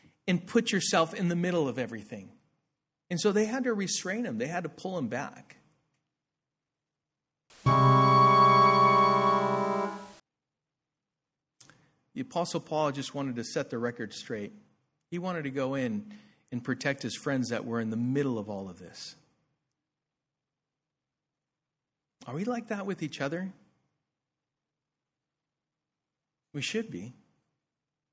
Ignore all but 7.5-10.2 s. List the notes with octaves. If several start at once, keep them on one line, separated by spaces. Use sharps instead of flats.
C3 G3 G#3 E4 C#6